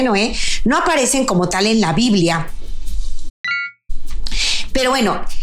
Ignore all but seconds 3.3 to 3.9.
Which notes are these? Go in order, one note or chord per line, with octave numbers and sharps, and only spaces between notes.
F6 B6 C#7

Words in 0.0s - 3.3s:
Noé, no aparecen como tal en la Biblia.